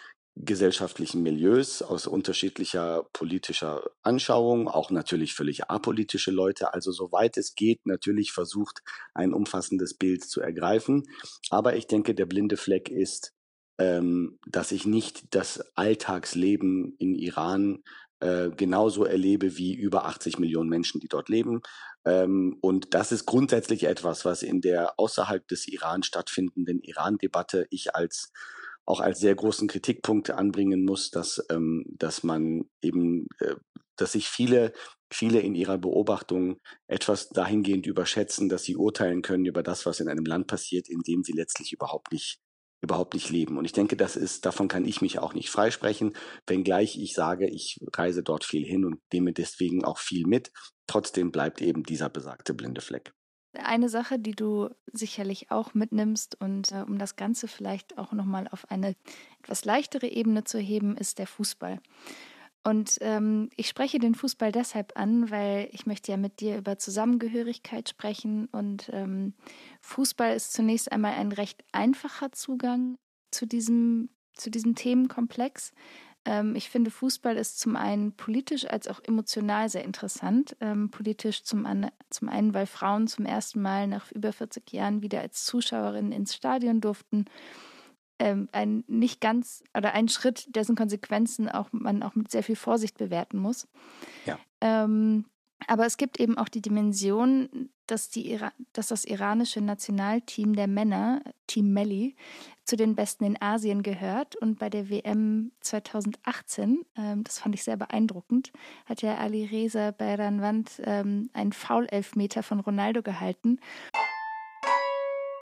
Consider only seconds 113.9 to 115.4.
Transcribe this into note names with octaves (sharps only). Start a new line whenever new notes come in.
A5 C6
C#5 B5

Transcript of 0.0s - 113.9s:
gesellschaftlichen Milieus, aus unterschiedlicher politischer Anschauung, auch natürlich völlig apolitische Leute, also soweit es geht, natürlich versucht, ein umfassendes Bild zu ergreifen. Aber ich denke, der blinde Fleck ist, ähm, dass ich nicht das Alltagsleben in Iran äh, genauso erlebe wie über 80 Millionen Menschen, die dort leben. Ähm, und das ist grundsätzlich etwas, was in der außerhalb des Iran stattfindenden Iran-Debatte ich als auch als sehr großen Kritikpunkt anbringen muss, dass, ähm, dass man eben, äh, dass sich viele, viele in ihrer Beobachtung etwas dahingehend überschätzen, dass sie urteilen können über das, was in einem Land passiert, in dem sie letztlich überhaupt nicht überhaupt nicht leben. Und ich denke, das ist, davon kann ich mich auch nicht freisprechen, wenngleich ich sage, ich reise dort viel hin und nehme deswegen auch viel mit. Trotzdem bleibt eben dieser besagte blinde Fleck. Eine Sache, die du sicherlich auch mitnimmst und äh, um das Ganze vielleicht auch nochmal auf eine etwas leichtere Ebene zu heben, ist der Fußball. Und ähm, ich spreche den Fußball deshalb an, weil ich möchte ja mit dir über Zusammengehörigkeit sprechen. Und ähm, Fußball ist zunächst einmal ein recht einfacher Zugang zu diesem, zu diesem Themenkomplex. Ähm, ich finde, Fußball ist zum einen politisch als auch emotional sehr interessant. Ähm, politisch zum, an, zum einen, weil Frauen zum ersten Mal nach über 40 Jahren wieder als Zuschauerinnen ins Stadion durften ähm, ein nicht ganz oder ein Schritt, dessen Konsequenzen auch man auch mit sehr viel Vorsicht bewerten muss. Ja. Ähm, aber es gibt eben auch die Dimension, dass, die dass das iranische Nationalteam der Männer, Team Melli, zu den Besten in Asien gehört. Und bei der WM 2018, ähm, das fand ich sehr beeindruckend, hat ja Ali Reza Bayranwand ähm, einen Foul-Elfmeter von Ronaldo gehalten.